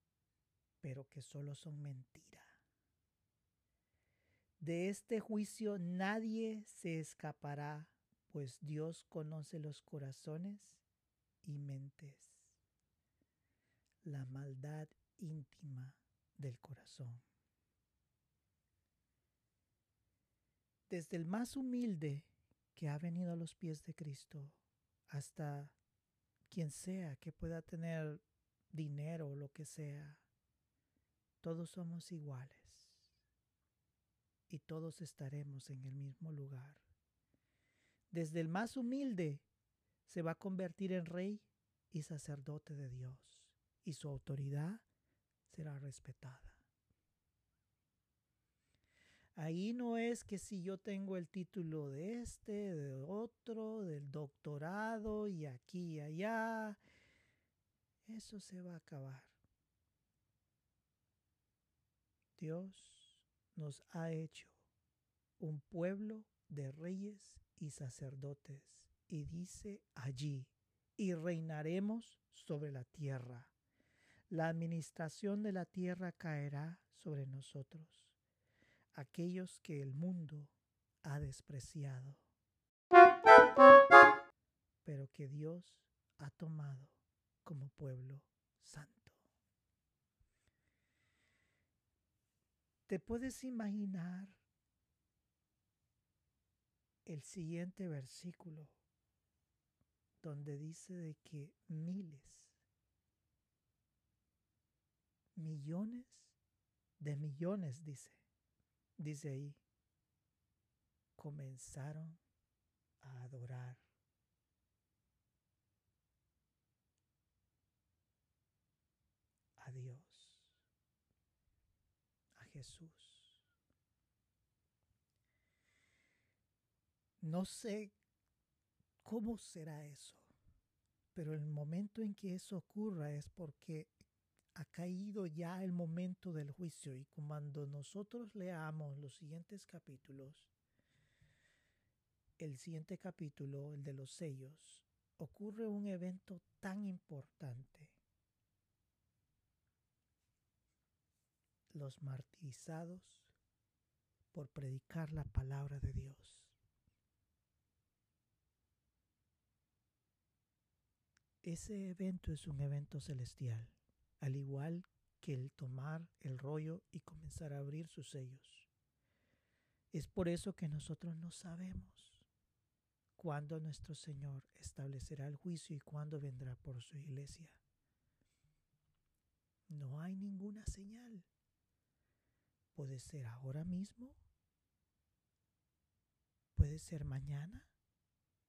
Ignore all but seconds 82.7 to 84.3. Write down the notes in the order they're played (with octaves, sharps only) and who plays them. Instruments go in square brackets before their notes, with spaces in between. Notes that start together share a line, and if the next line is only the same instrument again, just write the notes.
[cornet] F4 [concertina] F#4
[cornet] A4 [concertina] B4 E5 G5
[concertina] C4 [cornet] C#5
[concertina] F4 G#4 C#5 F5